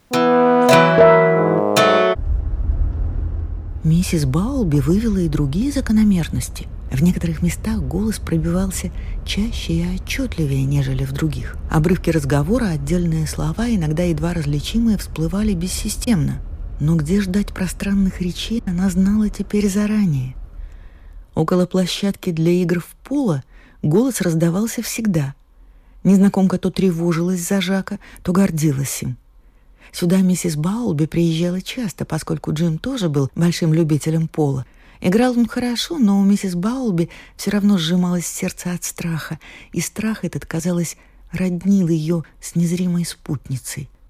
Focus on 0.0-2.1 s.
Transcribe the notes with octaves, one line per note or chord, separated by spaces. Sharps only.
E3 B3
E3 F#3 E4
A#4 E5
G#2
F#3 A3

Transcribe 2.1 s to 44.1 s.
Миссис Баулби вывела и другие закономерности. В некоторых местах голос пробивался чаще и отчетливее, нежели в других. Обрывки разговора, отдельные слова, иногда едва различимые, всплывали бессистемно– но где ждать пространных речей, она знала теперь заранее. Около площадки для игр в поло голос раздавался всегда. Незнакомка то тревожилась за Жака, то гордилась им. Сюда миссис Баулби приезжала часто, поскольку Джим тоже был большим любителем пола. Играл он хорошо, но у миссис Баулби все равно сжималось сердце от страха, и страх этот, казалось, роднил ее с незримой спутницей.